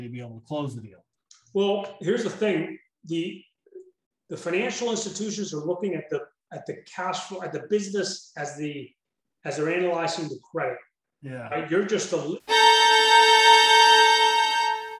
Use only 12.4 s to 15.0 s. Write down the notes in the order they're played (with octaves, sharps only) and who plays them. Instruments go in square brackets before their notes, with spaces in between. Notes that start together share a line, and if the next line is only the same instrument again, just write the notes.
[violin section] A4 A#5 G6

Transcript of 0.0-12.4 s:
to be able to close the deal. Well here's the thing. The the financial institutions are looking at the at the cash flow at the business as the as they're analyzing the credit yeah. Right? You're just an